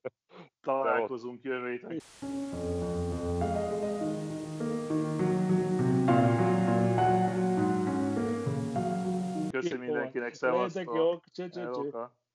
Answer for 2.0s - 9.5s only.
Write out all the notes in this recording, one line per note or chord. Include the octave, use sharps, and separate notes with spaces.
C#4
F2
F2
F2
G#3 F5
D#5
G#3
D#5
D#3
D#3
A#3
D#3
F#3
F#3
C3
A#2 F5
F#3
A#2
F#3 F#5
F#3
G#2
C#4
A#3
C#3
F#3 F5
F#3
D#3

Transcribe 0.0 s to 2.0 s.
Találkozunk jövő héten.